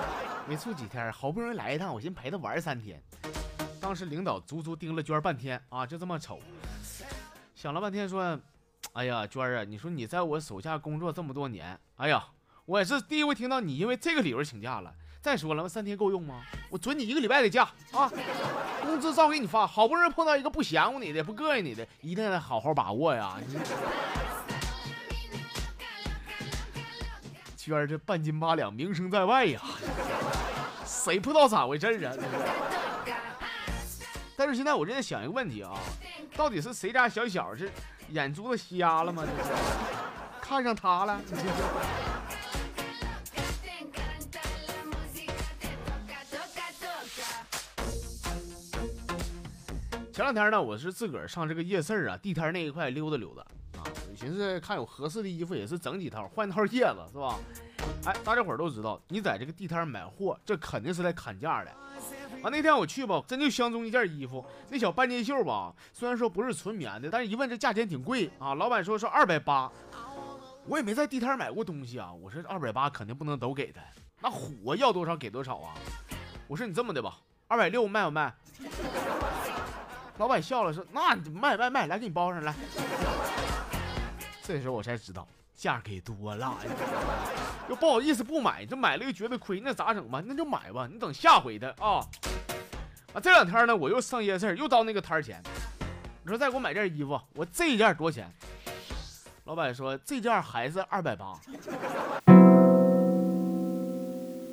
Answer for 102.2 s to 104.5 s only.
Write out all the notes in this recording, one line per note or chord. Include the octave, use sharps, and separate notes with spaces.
F#3 B3 C4 E4